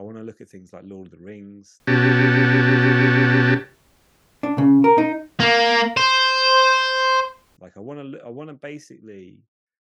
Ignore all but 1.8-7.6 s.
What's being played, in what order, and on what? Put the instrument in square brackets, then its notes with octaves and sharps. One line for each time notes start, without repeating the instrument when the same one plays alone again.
[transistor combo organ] B2 C#4 F#4 G4 A5
[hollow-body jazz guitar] D4
C#3
A#4
D#4
[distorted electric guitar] A#3
C5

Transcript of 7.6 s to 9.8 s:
Like I want to, I want to basically